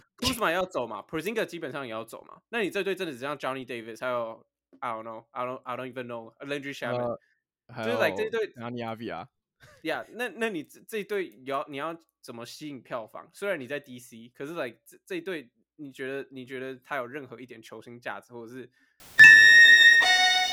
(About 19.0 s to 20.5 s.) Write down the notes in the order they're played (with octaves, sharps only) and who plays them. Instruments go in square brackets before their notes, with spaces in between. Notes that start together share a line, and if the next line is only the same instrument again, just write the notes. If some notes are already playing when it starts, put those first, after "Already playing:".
[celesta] A6 E7 [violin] A#6
[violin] F#5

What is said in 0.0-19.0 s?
Kuzma 要走嘛，Porzingis 基本上也要走嘛。那你这队真的只像 Johnny Davis，还有 I don't know，I don't I don't even know，Landry Shamet，就是 like 这队 Deni Avdija 呀，那那你这这队要你要怎么吸引票房？虽然你在 DC，可是 like 这这队你觉得你觉得他有任何一点球星价值，或者是